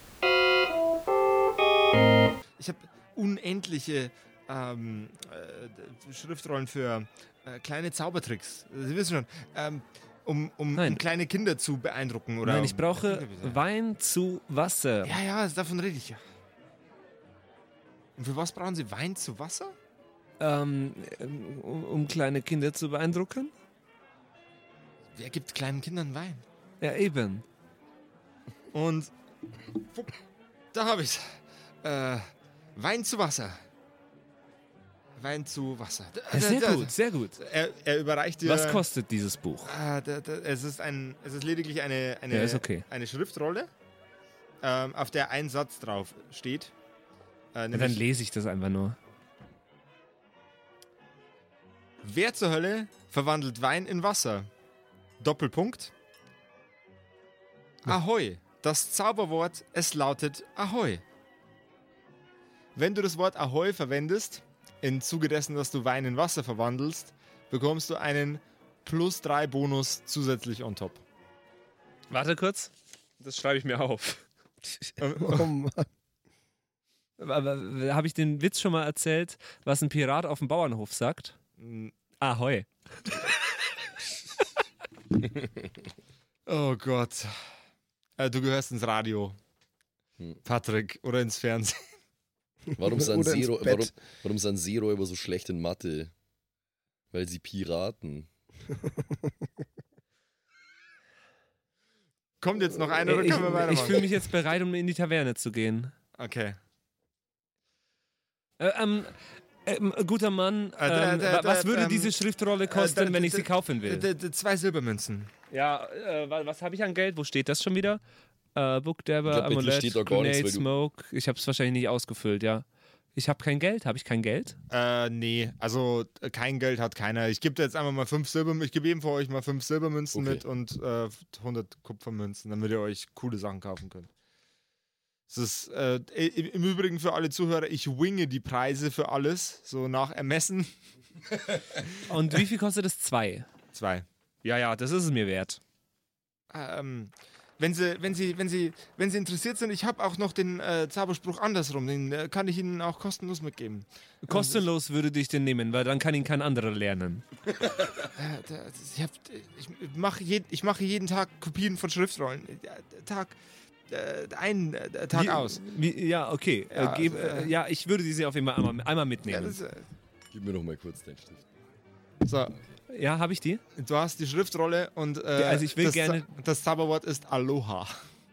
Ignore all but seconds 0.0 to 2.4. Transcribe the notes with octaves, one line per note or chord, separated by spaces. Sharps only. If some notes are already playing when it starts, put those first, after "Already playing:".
F#4 C5 F5 B5 D#6 F6
E4
G4 A4 C5
G4 G#4 D#5 C#6 D#6
A2 C4 A#4 D#5 A#5 C6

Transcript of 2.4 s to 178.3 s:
ich hab unendliche ähm, äh, Schriftrollen für äh, kleine Zaubertricks. Sie wissen schon, ähm, um, um, um kleine Kinder zu beeindrucken. Oder Nein, ich brauche Ja, Wein zu Wasser. ja, davon rede ich ja. Und für was brauchen Sie Wein zu Wasser? Ähm, um, um kleine Kinder zu beeindrucken? Wer gibt kleinen Kindern Wein? Ja, eben. Und da habe ich's. Äh, Wein zu Wasser. Wein zu Wasser. Ja, sehr gut, sehr gut. Er, er überreicht dir. Was kostet dieses Buch? Ah, da, da, es ist ein, es ist lediglich eine, eine, Ja, ist okay. eine Schriftrolle, ähm, auf der ein Satz drauf steht. Äh, Ja, dann lese ich das einfach nur. Wer zur Hölle verwandelt Wein in Wasser? Doppelpunkt. Ahoi. Das Zauberwort, es lautet Ahoi. Wenn du das Wort Ahoi verwendest, im Zuge dessen, dass du Wein in Wasser verwandelst, bekommst du einen plus 3 Bonus zusätzlich on top. Warte kurz. Das schreibe ich mir auf. Oh Mann. Aber habe ich den Witz schon mal erzählt, was ein Pirat auf dem Bauernhof sagt? Ahoi. Oh Gott. Äh, du gehörst ins Radio. Patrick, oder ins Fernsehen. Warum Seero, Bett. warum, warum sind Seeräuber so schlecht in Mathe? Weil sie Piraten. Kommt jetzt noch einer oder ich können wir ich weitermachen? fühle mich jetzt bereit, um in die Taverne zu gehen. okay. Äh, ähm, ähm, guter Mann, Äh, ähm, wa- was würde ähm, diese Schriftrolle kosten, Äh, da- wenn ich sie kaufen will? Zwei Silbermünzen. Ja, äh, wa- was habe ich an Geld? Wo steht das schon wieder? Äh, Book Dabber, Amulett, nichts, Grenade, du- Smoke. Ich habe es wahrscheinlich nicht ausgefüllt, ja. Ich habe kein Geld. Habe ich kein Geld? Äh, nee, also äh, kein Geld hat keiner. Ich gebe dir jetzt einfach mal fünf Silber, ich gebe eben für euch mal fünf Silbermünzen Okay. mit und äh, 100 Kupfermünzen, damit ihr euch coole Sachen kaufen könnt. Das ist äh, i- im Übrigen für alle Zuhörer, ich winge die Preise für alles, so nach Ermessen. Und wie viel kostet es? Zwei. Zwei. Ja, ja, das ist es mir wert. Ähm, wenn Sie, wenn Sie, wenn Sie, wenn Sie interessiert sind, ich habe auch noch den äh, Zauberspruch andersrum, den äh, kann ich Ihnen auch kostenlos mitgeben. Kostenlos würde ich den nehmen, weil dann kann ihn kein anderer lernen. Äh, ich, hab, ich, mache je, ich mache jeden Tag Kopien von Schriftrollen. Äh, Tag äh, ein äh, Tag Wie- aus. Wie, ja, okay. Ja, äh, geb, also, äh, äh, ja, ich würde diese auf jeden Fall einmal, einmal Ja, mitnehmen. das, äh, Gib mir noch mal kurz deinen Stift. So, Ja, habe ich die? du hast die Schriftrolle und äh, also ich will das, gerne- das Zauberwort ist Aloha.